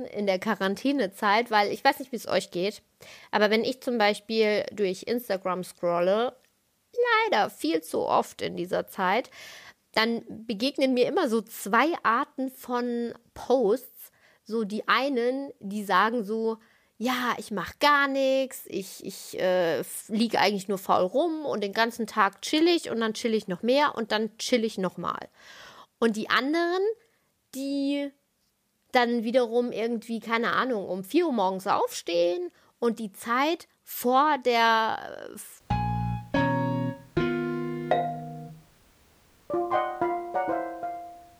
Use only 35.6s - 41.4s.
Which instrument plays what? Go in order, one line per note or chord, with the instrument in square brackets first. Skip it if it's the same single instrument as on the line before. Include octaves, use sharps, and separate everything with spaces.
[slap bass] A#1 [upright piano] G#5
[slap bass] B2 E3 C#4 [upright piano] C#5 A#5
[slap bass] D#3 B3 [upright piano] F4
[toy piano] F5
[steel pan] F4 D5
D5 D#5 F#5 G5 C6 D6
F4 F5 B5
C#5 D5 F#5 A#5
E4 C5 E5 F5
F5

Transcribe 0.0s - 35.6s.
in der Quarantänezeit, weil ich weiß nicht, wie es euch geht, aber wenn ich zum Beispiel durch Instagram scrolle, leider viel zu oft in dieser Zeit, dann begegnen mir immer so zwei Arten von Posts. So die einen, die sagen so, ja, ich mache gar nichts, ich, ich äh, liege eigentlich nur faul rum und den ganzen Tag chill ich und dann chill ich noch mehr und dann chill ich nochmal. Und die anderen, die dann wiederum irgendwie, keine Ahnung, um 4 Uhr morgens aufstehen und die Zeit vor der,